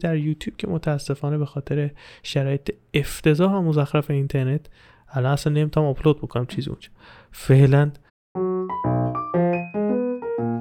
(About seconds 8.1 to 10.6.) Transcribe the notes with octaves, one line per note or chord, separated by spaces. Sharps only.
F#3
B5
B1
D6
F3
D#7
G#3
B3
A#4
A#2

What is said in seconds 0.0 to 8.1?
در یوتیوب که متاسفانه به خاطر شرایط افتضاح و مزخرف اینترنت الان اصلا نمی‌تونم آپلود بکنم چیز اونجا. فعلا